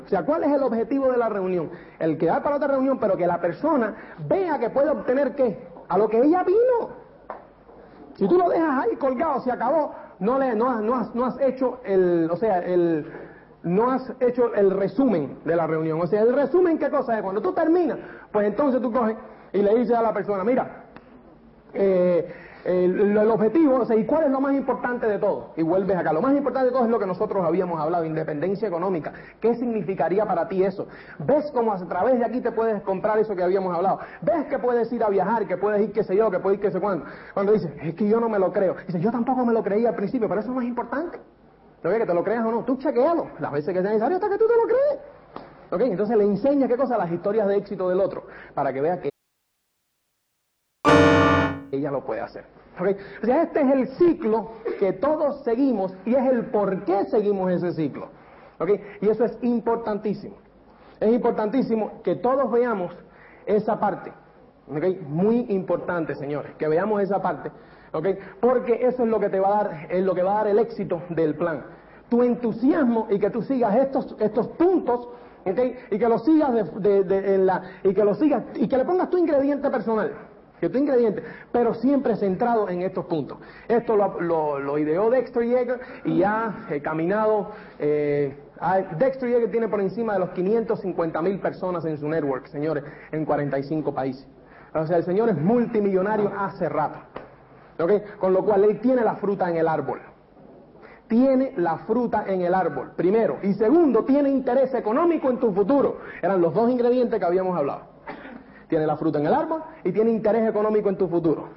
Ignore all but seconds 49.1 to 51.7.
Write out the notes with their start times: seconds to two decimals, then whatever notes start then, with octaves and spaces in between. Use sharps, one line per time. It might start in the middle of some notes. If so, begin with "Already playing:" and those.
50.85 F#1 G2 D#3 D4 D6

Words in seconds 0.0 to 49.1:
O sea, ¿cuál es el objetivo de la reunión? El quedar para otra reunión, pero que la persona vea que puede obtener qué? A lo que ella vino. Si tú lo dejas ahí colgado, se acabó, no, le, no, no, has, no has hecho el, o sea, el, no has hecho el resumen de la reunión. O sea, el resumen, ¿qué cosa es? Cuando tú terminas, pues entonces tú coges y le dices a la persona, mira, eh, el, objetivo, ¿y cuál es lo más importante de todo? Y vuelves acá. Lo más importante de todo es lo que nosotros habíamos hablado, independencia económica. ¿Qué significaría para ti eso? ¿Ves cómo a través de aquí te puedes comprar eso que habíamos hablado? ¿Ves que puedes ir a viajar, que puedes ir qué sé yo, que puedes ir qué sé cuándo? Cuando dices, es que yo no me lo creo. Dices, yo tampoco me lo creía al principio, pero eso no es importante. ¿No que te lo creas o no? Tú chequealo. Las veces que sea necesario hasta que tú te lo crees. ¿Ok? Entonces le enseña qué cosa, las historias de éxito del otro, para que vea que